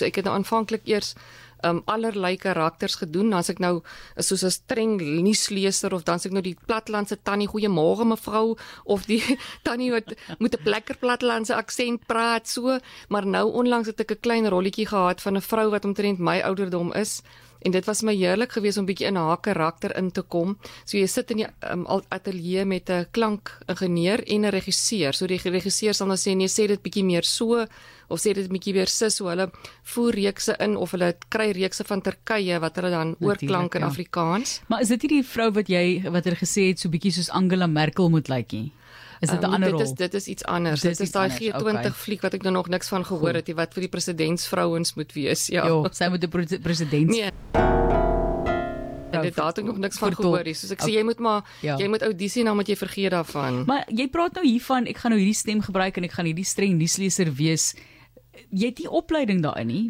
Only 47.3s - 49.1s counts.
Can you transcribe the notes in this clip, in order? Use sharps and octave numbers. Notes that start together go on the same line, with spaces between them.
E1 F2 B2 D#3 E3 A#3 F#4
C#3 E4
B3 F4 D#5 E5